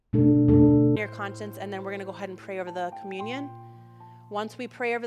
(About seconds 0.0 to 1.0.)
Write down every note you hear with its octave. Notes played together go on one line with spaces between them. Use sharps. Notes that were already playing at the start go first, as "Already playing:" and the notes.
B2 A3 D4 A4
B2 A3 D4 A4